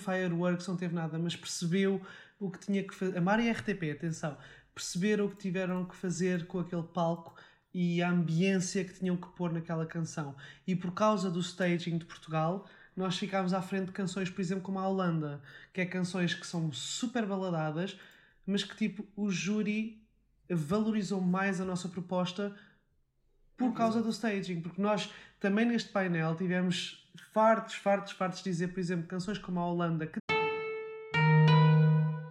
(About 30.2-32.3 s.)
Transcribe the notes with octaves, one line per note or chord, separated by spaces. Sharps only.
A4
D#3 A#4
B4